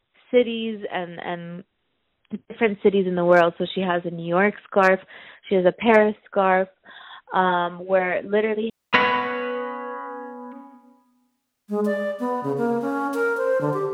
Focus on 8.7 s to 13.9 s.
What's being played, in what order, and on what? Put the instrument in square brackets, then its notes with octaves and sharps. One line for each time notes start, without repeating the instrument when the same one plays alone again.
[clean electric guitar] B3 C#4 B4 C#5 D#5 F#5
[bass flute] G#3
D5
B3
C#3
A#3
C#4
A#4
C5
D3
G4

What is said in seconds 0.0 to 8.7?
cities and and different cities in the world. So she has a New York scarf, she has a Paris scarf, um, where literally